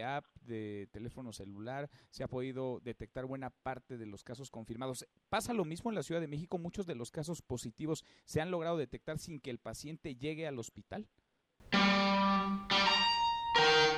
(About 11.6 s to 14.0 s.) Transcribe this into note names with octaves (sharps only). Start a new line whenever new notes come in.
G3
G3
A#5
A#4 G5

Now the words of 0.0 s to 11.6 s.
app, de teléfono celular, se ha podido detectar buena parte de los casos confirmados. ¿Pasa lo mismo en la Ciudad de México? ¿Muchos de los casos positivos se han logrado detectar sin que el paciente llegue al hospital?